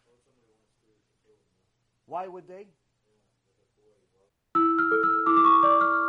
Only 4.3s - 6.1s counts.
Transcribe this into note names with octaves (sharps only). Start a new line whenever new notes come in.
E4 E6
F6
A4
E6
E4 D6
D6
C#6
D5 D6
F6